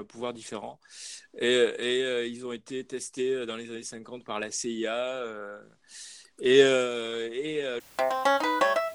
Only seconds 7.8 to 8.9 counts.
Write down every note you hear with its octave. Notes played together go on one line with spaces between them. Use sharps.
C3
C4
C#4
D#4 B4
G3 A3 C#5
E5